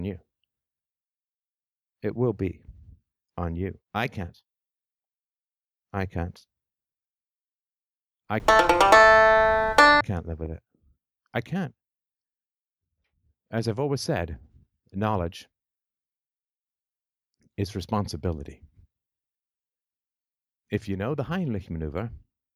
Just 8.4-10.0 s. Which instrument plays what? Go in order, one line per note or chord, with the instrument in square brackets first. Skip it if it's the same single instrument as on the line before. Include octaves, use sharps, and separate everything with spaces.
[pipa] A3
F3
F3
G3
A3
D4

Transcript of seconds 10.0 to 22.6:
can't live with it. I can't. As I've always said, knowledge is responsibility. If you know the Heimlich maneuver